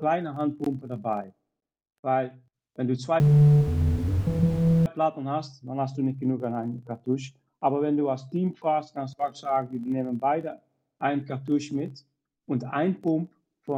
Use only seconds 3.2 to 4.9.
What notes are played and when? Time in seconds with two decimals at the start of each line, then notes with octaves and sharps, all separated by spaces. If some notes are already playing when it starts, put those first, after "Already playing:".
Already playing: D3
3.67 E2
3.98 F2
4.08 G2
4.27 E3
4.43 E3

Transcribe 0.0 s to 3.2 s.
kleine Handpumpe dabei. Weil, wenn du zwei